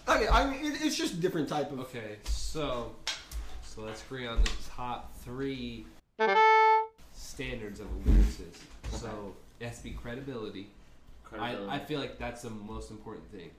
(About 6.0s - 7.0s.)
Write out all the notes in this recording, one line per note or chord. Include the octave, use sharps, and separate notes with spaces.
A3
G3
A4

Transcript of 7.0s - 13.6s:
standards of a lyricist. So it has to be credibility. Credibility. I, I feel like that's the most important thing.